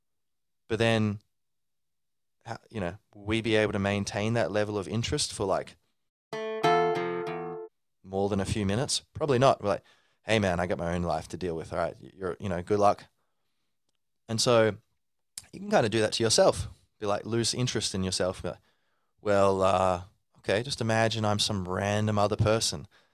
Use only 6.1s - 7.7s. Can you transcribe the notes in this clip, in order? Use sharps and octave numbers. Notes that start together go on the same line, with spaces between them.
A3
E2 F4 A4
C3 F3
E2